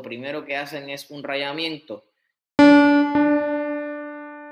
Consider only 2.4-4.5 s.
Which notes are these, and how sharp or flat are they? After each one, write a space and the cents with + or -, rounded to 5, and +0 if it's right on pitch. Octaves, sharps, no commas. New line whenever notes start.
D4 -30
D4 +5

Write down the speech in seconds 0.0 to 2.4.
primero que hacen es un rayamiento.